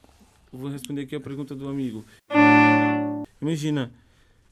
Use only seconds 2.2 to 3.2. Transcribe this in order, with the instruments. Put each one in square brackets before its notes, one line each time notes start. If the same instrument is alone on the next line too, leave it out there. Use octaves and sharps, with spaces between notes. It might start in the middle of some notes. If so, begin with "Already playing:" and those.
[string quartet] A2 F#3 D4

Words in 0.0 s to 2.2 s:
vou responder aqui a pergunta do amigo.